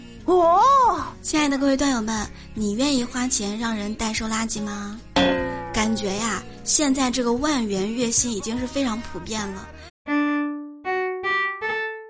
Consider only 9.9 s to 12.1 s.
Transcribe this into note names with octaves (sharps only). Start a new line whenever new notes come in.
D4
F#4
G4
A4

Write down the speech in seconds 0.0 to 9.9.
哦，亲爱的各位段友们，你愿意花钱让人代收垃圾吗？感觉呀，现在这个万元月薪已经是非常普遍了。